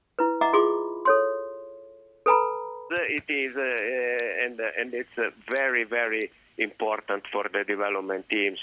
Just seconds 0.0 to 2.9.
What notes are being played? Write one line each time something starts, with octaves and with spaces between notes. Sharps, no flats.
E4 B4
D#5 E5 F#5 A#5 D6
F4 G#4 B5 C6 D6
A4 C#5 C6
A4 B4 G#5 A#5 B5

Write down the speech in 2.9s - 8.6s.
It is, uh, and uh, and it's uh, very very important for the development teams